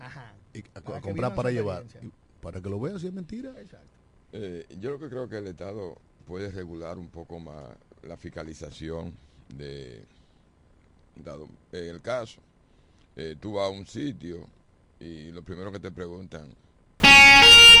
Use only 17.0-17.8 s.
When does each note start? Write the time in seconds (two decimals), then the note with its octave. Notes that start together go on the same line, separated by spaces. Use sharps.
17.04 C#4
17.42 A#4